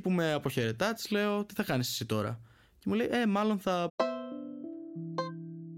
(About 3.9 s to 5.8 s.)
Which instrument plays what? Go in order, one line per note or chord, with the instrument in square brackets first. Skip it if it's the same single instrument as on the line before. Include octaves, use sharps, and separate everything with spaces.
[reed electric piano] B3 [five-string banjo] C5 E5
[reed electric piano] D4
E4
E3
[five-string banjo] C5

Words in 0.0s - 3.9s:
που με αποχαιρετά της λέω Τι θα κάνεις εσύ τώρα; Και μου λέει, Ε, μάλλον θα